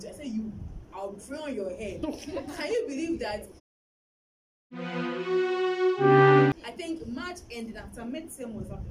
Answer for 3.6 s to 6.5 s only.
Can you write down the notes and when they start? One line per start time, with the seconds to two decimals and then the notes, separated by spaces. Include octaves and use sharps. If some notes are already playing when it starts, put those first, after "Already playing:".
4.70 F3 B3
5.11 F#4
5.97 C#3 B3 D4 G4